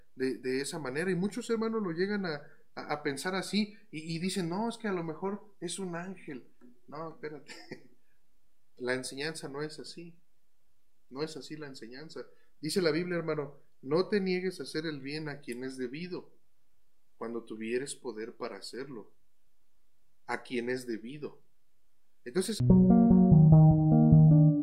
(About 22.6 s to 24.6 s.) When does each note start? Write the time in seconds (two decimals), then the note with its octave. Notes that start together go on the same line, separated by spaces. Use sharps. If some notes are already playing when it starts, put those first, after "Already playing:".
Already playing: B2
22.70 F#3
22.90 A#3
23.10 F#3
23.31 D#3
23.52 D#3
23.71 D#3
23.92 A#3
24.12 D#3
24.31 D4